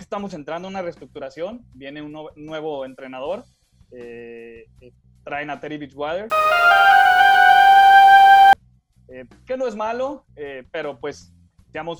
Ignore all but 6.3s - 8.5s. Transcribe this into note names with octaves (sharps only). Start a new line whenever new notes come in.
D#5
F5
G5
F#5
F#5
G5
F#5
G5